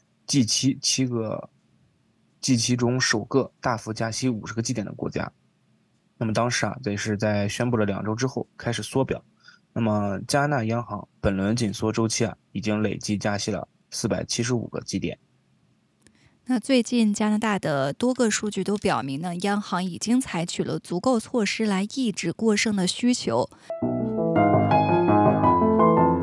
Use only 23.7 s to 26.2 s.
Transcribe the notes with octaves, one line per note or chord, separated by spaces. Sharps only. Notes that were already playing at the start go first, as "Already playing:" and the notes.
Already playing: E5
B1
A3
E3
G#2 F5
G#1
G#1 G#5
F3
G#2
G#1
F2 B5
A3
E3 C6
F2 A5